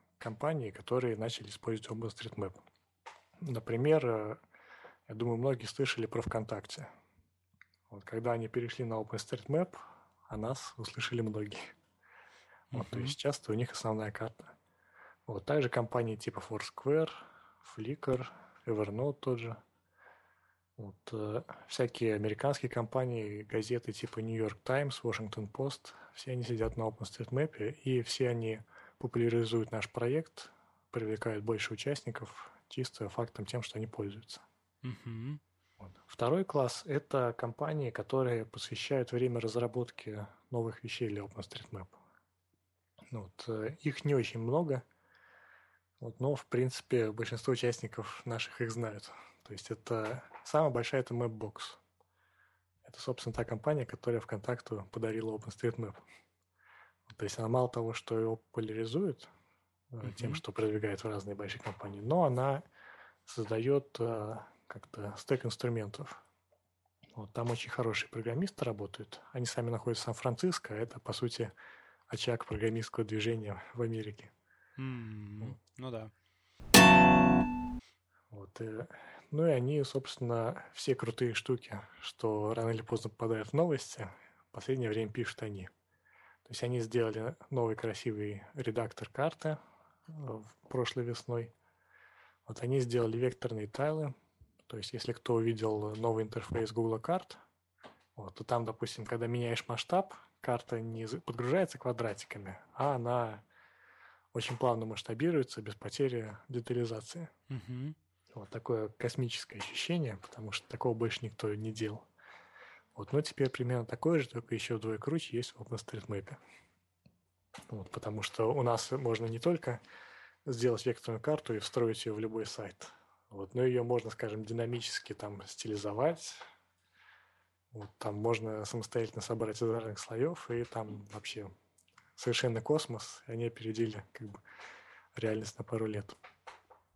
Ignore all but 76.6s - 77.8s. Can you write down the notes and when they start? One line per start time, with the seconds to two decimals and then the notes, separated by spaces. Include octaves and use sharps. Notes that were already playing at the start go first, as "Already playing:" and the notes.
76.74 E2 C#3 F#3 A5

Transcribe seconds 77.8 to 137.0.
Вот, и, э, ну и они, собственно, все крутые штуки, что рано или поздно попадают в новости, в последнее время пишут они. То есть они сделали новый красивый редактор карты э, прошлой весной. Вот они сделали векторные тайлы. То есть если кто увидел новый интерфейс Google карт, вот, то там, допустим, когда меняешь масштаб, карта не подгружается квадратиками, а она очень плавно масштабируется без потери детализации. Угу. Вот такое космическое ощущение, потому что такого больше никто не делал. Вот, но теперь примерно такое же, только еще вдвое круче есть в OpenStreetMap. Вот, потому что у нас можно не только сделать векторную карту и встроить ее в любой сайт, вот, но ее можно, скажем, динамически там стилизовать. Вот, там можно самостоятельно собрать из разных слоев, и там вообще совершенно космос, и они опередили как бы реальность на пару лет.